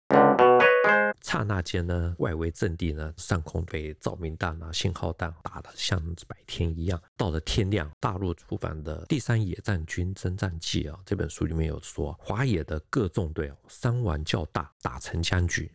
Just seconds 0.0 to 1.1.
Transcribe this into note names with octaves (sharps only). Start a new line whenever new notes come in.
C#2 D3
B2
B4 C#5 D#5
G#3 C5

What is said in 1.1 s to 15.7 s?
刹那间呢，外围阵地呢，上空被照明弹啊、信号弹打得像白天一样。到了天亮，大陆出版的《第三野战军征战记》啊，这本书里面有说，华野的各纵队哦，伤亡较大，打成僵局。